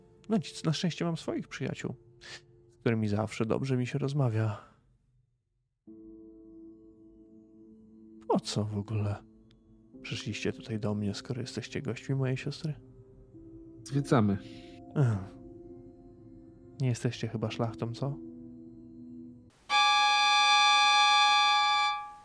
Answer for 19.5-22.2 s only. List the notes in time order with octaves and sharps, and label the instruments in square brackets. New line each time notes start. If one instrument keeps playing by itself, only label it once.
[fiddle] G#5 D6